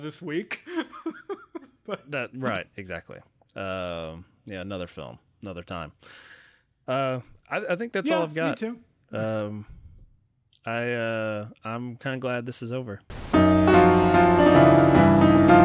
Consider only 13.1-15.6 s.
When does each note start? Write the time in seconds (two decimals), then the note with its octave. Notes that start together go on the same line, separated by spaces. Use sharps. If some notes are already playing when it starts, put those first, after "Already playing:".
13.33 F#2 D#4
13.67 F#4
13.73 F3 F4
14.14 F3 F4
14.39 D4
14.46 D#4
14.54 C#3 E3 E4
14.95 G2 E3 E4
15.21 D#4
15.35 E3
15.48 F3 F4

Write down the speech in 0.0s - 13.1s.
this week. but That right, exactly. Um, yeah, another film, another time. Uh, I, I think that's all I've got. me too. Um, I uh, I'm kind of glad this is over.